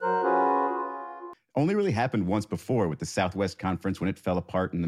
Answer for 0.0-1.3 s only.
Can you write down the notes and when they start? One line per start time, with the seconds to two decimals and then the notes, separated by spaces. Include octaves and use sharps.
0.01 F#3 A#4 C5 F#6
0.23 C#4 F4 F#4 G#4 B4
0.74 F4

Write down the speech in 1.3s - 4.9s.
Only really happened once before with the Southwest Conference when it fell apart in the